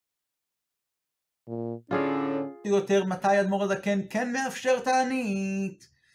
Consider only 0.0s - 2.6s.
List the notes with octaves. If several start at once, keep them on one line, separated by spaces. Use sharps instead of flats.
A#2
A2 D3 C#4 F4 G#4 F5